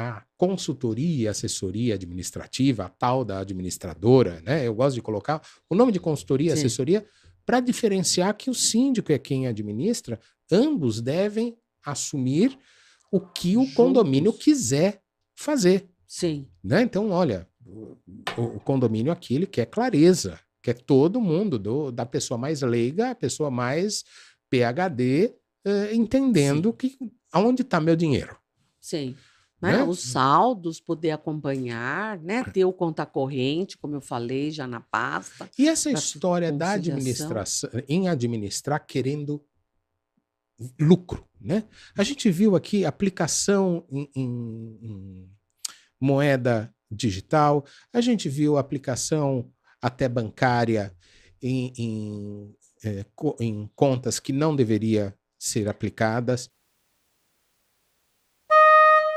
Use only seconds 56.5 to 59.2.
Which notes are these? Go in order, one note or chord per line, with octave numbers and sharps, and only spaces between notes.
D#5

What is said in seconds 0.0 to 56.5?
a consultoria, assessoria administrativa, a tal da administradora, né? Eu gosto de colocar o nome de consultoria, Sim. assessoria, para diferenciar que o síndico é quem administra, ambos devem assumir o que o Juntos. condomínio quiser fazer. Sim, Né? Então, olha, o, o condomínio aqui ele quer clareza, quer todo mundo, do- da pessoa mais leiga à pessoa mais PhD, eh, entendendo que aonde está meu dinheiro. sim. Né? Né? Os saldos, poder acompanhar, né? ter o conta corrente, como eu falei já na pasta. E essa história da administração, em administrar querendo lucro, né? A gente viu aqui aplicação em, em- em moeda digital, a gente viu aplicação até bancária em, em, eh, co- em contas que não deveria ser aplicadas.